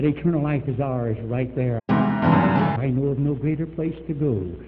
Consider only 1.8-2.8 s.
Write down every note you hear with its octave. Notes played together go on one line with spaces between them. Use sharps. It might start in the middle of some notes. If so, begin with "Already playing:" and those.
E2 G#2 C3 E3
E2 G2 C3 E3
F#2
F#2
C#3 E3 A3